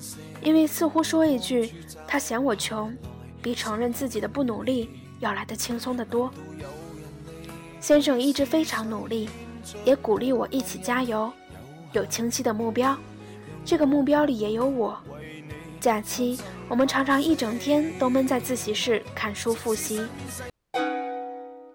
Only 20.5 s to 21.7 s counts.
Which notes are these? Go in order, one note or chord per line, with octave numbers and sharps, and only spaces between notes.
C#4 D#4 E4 B4 F#5 G5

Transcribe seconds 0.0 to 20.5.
因为似乎说一句他嫌我穷，比承认自己的不努力要来的轻松得多。先生一直非常努力，也鼓励我一起加油，有清晰的目标。这个目标里也有我。假期我们常常一整天都闷在自习室看书复习，